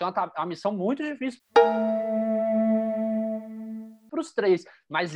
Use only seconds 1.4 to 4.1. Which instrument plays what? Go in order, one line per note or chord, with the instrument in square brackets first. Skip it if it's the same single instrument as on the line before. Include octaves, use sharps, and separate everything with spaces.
[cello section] A3 [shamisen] A#4 G#5 [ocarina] E5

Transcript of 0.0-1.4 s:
é uma, uma missão muito difícil